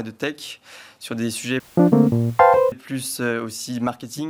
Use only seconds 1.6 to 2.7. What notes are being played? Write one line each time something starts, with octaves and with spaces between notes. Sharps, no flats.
F3 D4
D3 A3 A#3 C4
A#2
B4 C5 F5 G5 A5 C6
B4 C5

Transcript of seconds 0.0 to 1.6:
de tech, sur des sujets